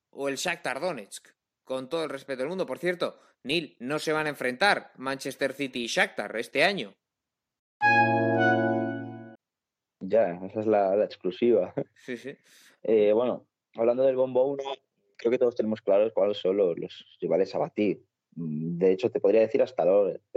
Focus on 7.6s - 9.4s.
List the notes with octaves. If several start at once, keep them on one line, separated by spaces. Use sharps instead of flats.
A#2 A#3 C#4 E4 G#5
F#5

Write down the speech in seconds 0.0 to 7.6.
o el Shakhtar Donetsk. Con todo el respeto del mundo. Por cierto, Neil, no se van a enfrentar Manchester City y Shakhtar este año.